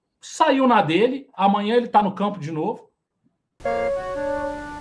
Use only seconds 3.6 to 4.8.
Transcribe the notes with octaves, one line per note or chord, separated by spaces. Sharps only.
F2 A#3 C#5 F5
F#4
D4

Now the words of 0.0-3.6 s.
saiu na dele, amanhã ele tá no campo de novo.